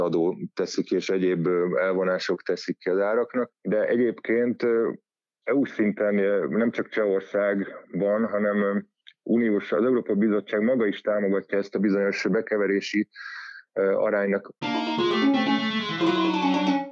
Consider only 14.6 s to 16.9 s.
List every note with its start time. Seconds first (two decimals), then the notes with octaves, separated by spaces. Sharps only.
14.62 A#3 D4
14.75 D#4
14.87 D#4
14.98 G#3 F4
15.10 A3 G4
15.22 C#4
15.34 A3 C4
15.46 A3 C#4
15.58 A3
15.70 A3
15.80 G#3
15.89 E3
15.97 F3
16.01 E4
16.06 F#3 F4
16.16 E4
16.25 D#4
16.34 D4
16.42 C#4
16.54 D4
16.67 C#4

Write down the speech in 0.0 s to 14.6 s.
adó teszik, és egyéb elvonások teszik ki az áraknak, de egyébként EU szinten nem csak Csehországban, hanem uniós, az Európa Bizottság maga is támogatja ezt a bizonyos bekeverési aránynak,